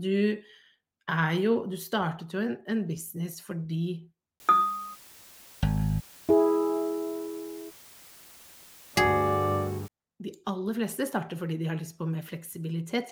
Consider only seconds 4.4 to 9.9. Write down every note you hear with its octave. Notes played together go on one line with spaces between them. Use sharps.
D#6
G#1
E4 G#4
D2 G2 D3 F#4 G#4 D5